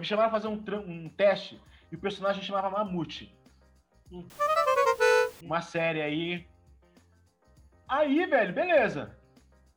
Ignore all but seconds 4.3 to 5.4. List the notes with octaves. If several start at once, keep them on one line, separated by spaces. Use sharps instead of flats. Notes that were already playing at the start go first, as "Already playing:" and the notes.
D5
D#5
D5 E5
C5 D5
B4 C#5
A#4 C5
A4 B4